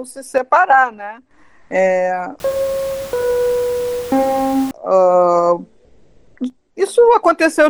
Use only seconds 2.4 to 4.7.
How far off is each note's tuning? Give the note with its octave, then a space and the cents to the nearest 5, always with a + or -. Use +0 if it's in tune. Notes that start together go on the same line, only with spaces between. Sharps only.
C#5 -40
B4 -15
C4 +40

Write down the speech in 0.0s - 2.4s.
se separar, né? É,